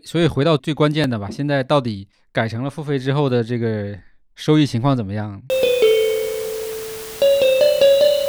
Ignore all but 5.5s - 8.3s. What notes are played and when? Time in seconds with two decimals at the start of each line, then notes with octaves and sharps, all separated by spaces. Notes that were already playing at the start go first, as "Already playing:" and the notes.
Already playing: C5
5.63 B4
5.82 A4
7.22 C#5
7.42 C5
7.61 D5
7.81 C#5
8.01 D5